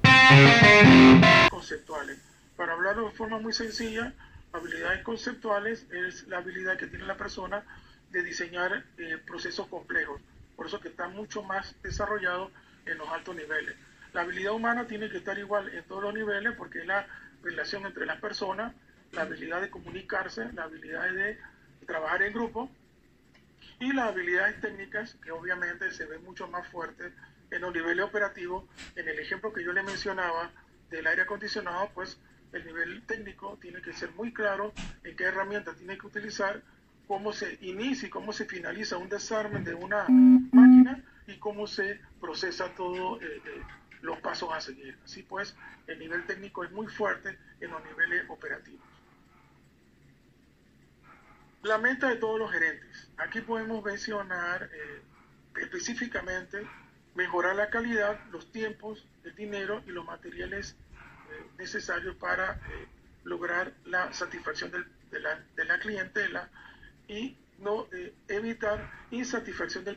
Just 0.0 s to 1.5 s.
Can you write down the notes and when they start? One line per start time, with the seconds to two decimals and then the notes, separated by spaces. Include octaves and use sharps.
0.05 C4
0.30 C#3
0.45 A#3
0.63 G#3
0.84 F2 C3
1.23 F4 E5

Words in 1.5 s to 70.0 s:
conceptuales. Para hablarlo de forma muy sencilla, habilidades conceptuales es la habilidad que tiene la persona de diseñar eh, procesos complejos. Por eso que está mucho más desarrollado en los altos niveles. La habilidad humana tiene que estar igual en todos los niveles porque es la relación entre las personas, la habilidad de comunicarse, la habilidad de trabajar en grupo y las habilidades técnicas que obviamente se ven mucho más fuertes en los niveles operativos. En el ejemplo que yo le mencionaba del aire acondicionado, pues el nivel técnico tiene que ser muy claro en qué herramientas tiene que utilizar, cómo se inicia y cómo se finaliza un desarme de una máquina y cómo se procesa todos eh, eh, los pasos a seguir. Así pues, el nivel técnico es muy fuerte en los niveles operativos. La meta de todos los gerentes. Aquí podemos mencionar eh, específicamente mejorar la calidad, los tiempos, el dinero y los materiales necesario para eh, lograr la satisfacción de, la, clientela y no eh, evitar insatisfacción del